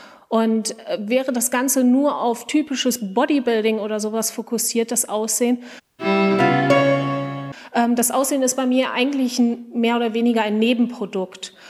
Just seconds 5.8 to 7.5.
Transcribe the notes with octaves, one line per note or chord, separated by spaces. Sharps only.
G3 E4
C#3 B3 F4
C#5